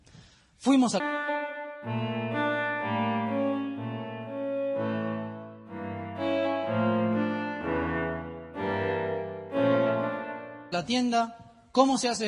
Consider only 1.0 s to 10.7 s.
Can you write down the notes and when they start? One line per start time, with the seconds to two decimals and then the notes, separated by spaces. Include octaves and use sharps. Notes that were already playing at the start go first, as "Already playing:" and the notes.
Already playing: D4
1.84 A#2 A3
2.31 D4
2.80 A2 G3 A#3
3.28 C#4
3.76 A#2 A3
4.24 C#4
4.72 A2 E3 A3
5.68 G2 E3 A#3
6.16 C#4 E4
6.64 A2 F3 A#3
7.12 D4
7.60 E2 C#3 E3
8.56 G2 E3 G3 A#3 D4
9.52 A#2 F3 A3 C#4
10.00 D4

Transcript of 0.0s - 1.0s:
Fuimos a